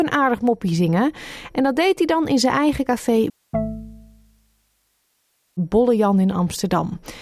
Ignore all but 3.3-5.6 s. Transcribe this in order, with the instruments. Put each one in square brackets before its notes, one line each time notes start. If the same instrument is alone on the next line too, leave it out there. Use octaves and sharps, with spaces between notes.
[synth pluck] G#1 A3 E5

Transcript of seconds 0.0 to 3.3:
een aardig moppie zingen. En dat deed hij dan in zijn eigen café